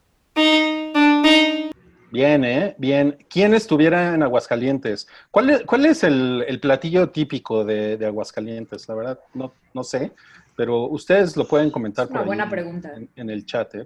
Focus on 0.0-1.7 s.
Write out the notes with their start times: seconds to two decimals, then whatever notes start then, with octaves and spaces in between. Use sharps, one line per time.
0.37 D#4
0.95 D4
1.24 D#4